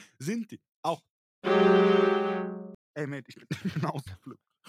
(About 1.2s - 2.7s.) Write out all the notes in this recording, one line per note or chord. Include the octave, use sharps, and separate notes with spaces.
F#3 G#3 G4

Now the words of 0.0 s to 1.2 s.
Sind die auch,